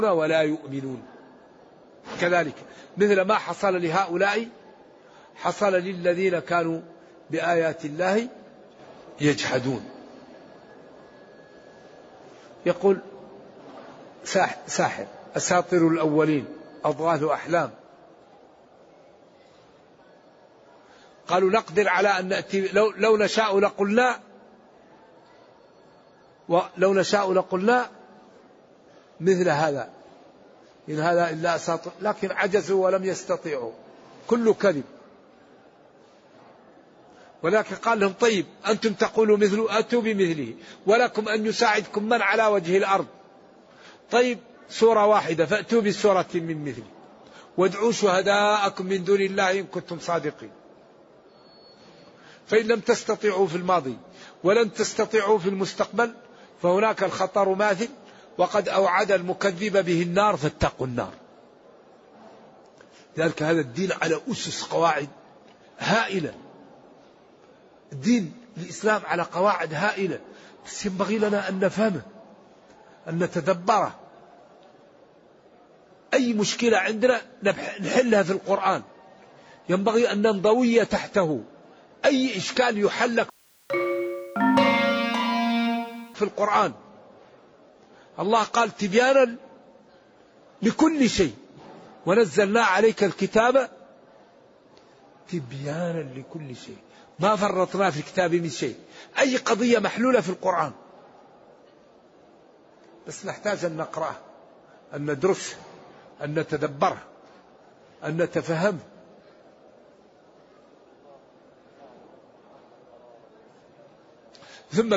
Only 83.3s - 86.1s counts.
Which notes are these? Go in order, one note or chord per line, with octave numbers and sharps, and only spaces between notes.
F4 C#5
G#3 C4
A#3 C#5
B5